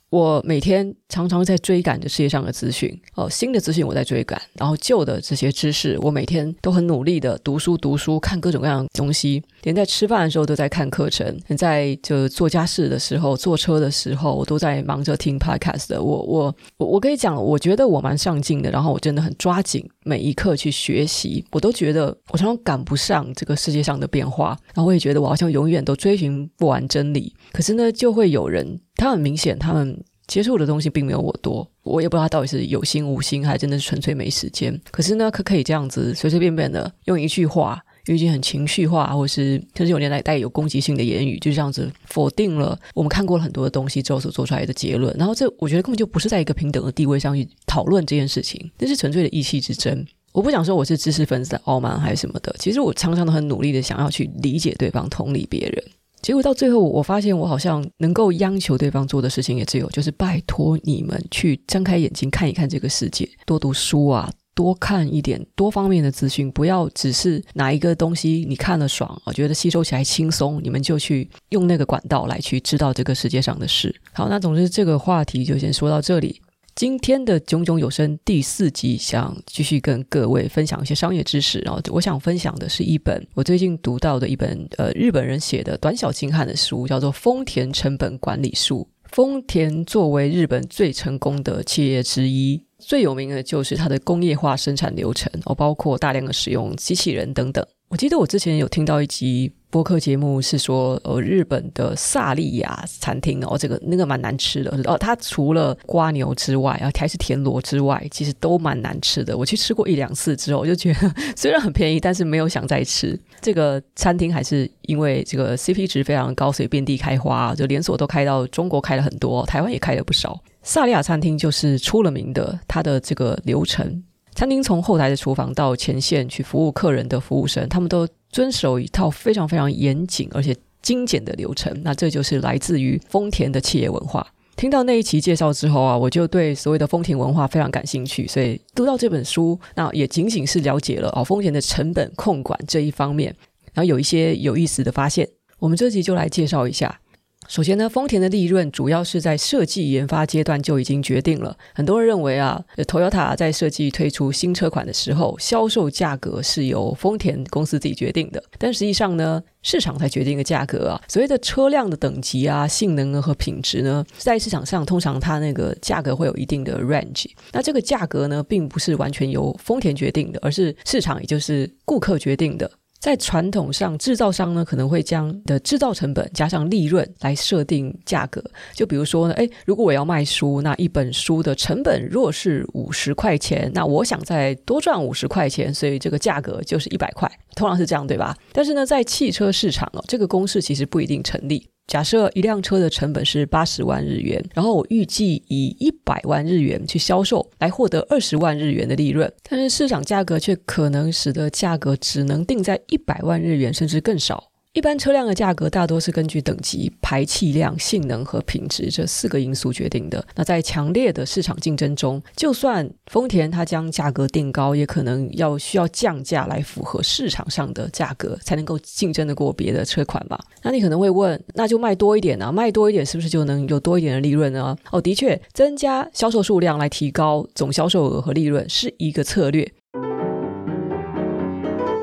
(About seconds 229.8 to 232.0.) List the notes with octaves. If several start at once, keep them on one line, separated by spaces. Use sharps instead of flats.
C3 B4
A4
G4
D#3 F#3 C4 D#4 A4
G2
D#3 F#3
E2 G4
D#3 F#3 A3 D#4
F#2
F#3 A3 D#4
B4
A4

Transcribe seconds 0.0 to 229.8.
我每天常常在追赶着世界上的资讯，哦，新的资讯我在追赶，然后旧的这些知识，我每天都很努力的读书读书，看各种各样的东西，连在吃饭的时候都在看课程，连在就做家事的时候、坐车的时候，我都在忙着听 podcast 的。我我我我可以讲，我觉得我蛮上进的，然后我真的很抓紧每一刻去学习，我都觉得我常常赶不上这个世界上的变化，然后我也觉得我好像永远都追寻不完真理。可是呢，就会有人。他很明显，他们接触的东西并没有我多，我也不知道他到底是有心无心，还真的是纯粹没时间。可是呢，可可以这样子随随便便的用一句话，用一句很情绪化，或是甚至有点带带有攻击性的言语，就这样子否定了我们看过了很多的东西之后所做出来的结论。然后这我觉得根本就不是在一个平等的地位上去讨论这件事情，这是纯粹的意气之争。我不想说我是知识分子的傲慢还是什么的，其实我常常都很努力的想要去理解对方，同理别人。结果到最后，我发现我好像能够央求对方做的事情，也只有就是拜托你们去睁开眼睛看一看这个世界，多读书啊，多看一点多方面的资讯，不要只是哪一个东西你看了爽，我觉得吸收起来轻松，你们就去用那个管道来去知道这个世界上的事。好，那总之这个话题就先说到这里。今天的炯炯有声第四集，想继续跟各位分享一些商业知识。然后，我想分享的是一本我最近读到的一本呃日本人写的短小精悍的书，叫做《丰田成本管理术》。丰田作为日本最成功的企业之一，最有名的就是它的工业化生产流程，哦，包括大量的使用机器人等等。我记得我之前有听到一集播客节目，是说呃日本的萨利亚餐厅哦，这个那个蛮难吃的哦。它除了瓜牛之外啊，还是田螺之外，其实都蛮难吃的。我去吃过一两次之后，我就觉得虽然很便宜，但是没有想再吃。这个餐厅还是因为这个 CP 值非常高，所以遍地开花，就连锁都开到中国开了很多，台湾也开了不少。萨利亚餐厅就是出了名的，它的这个流程。餐厅从后台的厨房到前线去服务客人的服务生，他们都遵守一套非常非常严谨而且精简的流程。那这就是来自于丰田的企业文化。听到那一期介绍之后啊，我就对所谓的丰田文化非常感兴趣，所以读到这本书，那也仅仅是了解了哦丰田的成本控管这一方面，然后有一些有意思的发现。我们这集就来介绍一下。首先呢，丰田的利润主要是在设计研发阶段就已经决定了。很多人认为啊，Toyota 在设计推出新车款的时候，销售价格是由丰田公司自己决定的。但实际上呢，市场才决定一个价格啊。所谓的车辆的等级啊、性能和品质呢，在市场上通常它那个价格会有一定的 range。那这个价格呢，并不是完全由丰田决定的，而是市场也就是顾客决定的。在传统上，制造商呢可能会将的制造成本加上利润来设定价格。就比如说呢，诶，如果我要卖书，那一本书的成本若是五十块钱，那我想再多赚五十块钱，所以这个价格就是一百块，通常是这样，对吧？但是呢，在汽车市场哦，这个公式其实不一定成立。假设一辆车的成本是八十万日元，然后我预计以一百万日元去销售，来获得二十万日元的利润，但是市场价格却可能使得价格只能定在一百万日元，甚至更少。一般车辆的价格大多是根据等级、排气量、性能和品质这四个因素决定的。那在强烈的市场竞争中，就算丰田它将价格定高，也可能要需要降价来符合市场上的价格，才能够竞争得过别的车款吧？那你可能会问，那就卖多一点啊？卖多一点是不是就能有多一点的利润呢？哦，的确，增加销售数量来提高总销售额和利润是一个策略。